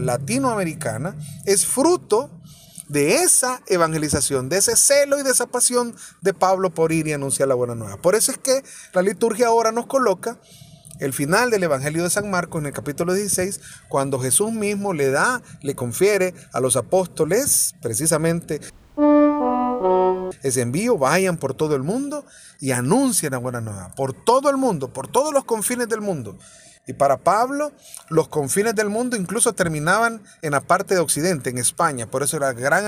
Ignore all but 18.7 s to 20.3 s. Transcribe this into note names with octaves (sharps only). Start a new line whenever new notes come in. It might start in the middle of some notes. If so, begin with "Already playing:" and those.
D4
B3
F#3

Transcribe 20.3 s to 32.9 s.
ese envío, vayan por todo el mundo y anuncien la buena nueva, por todo el mundo, por todos los confines del mundo. Y para Pablo, los confines del mundo incluso terminaban en la parte de Occidente, en España. Por eso era gran